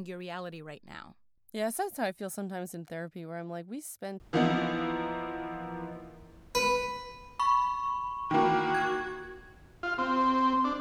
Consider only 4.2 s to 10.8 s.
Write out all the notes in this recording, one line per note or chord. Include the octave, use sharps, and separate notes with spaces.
E3 F3 A#3 B3 D#4 E4
B4
B5 C#6
D#3 E3 A#3 F#4
G#6
F4
C4
D4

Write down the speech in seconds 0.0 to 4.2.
your reality right now. Yeah, so that's how I feel sometimes in therapy, where I'm like, we spend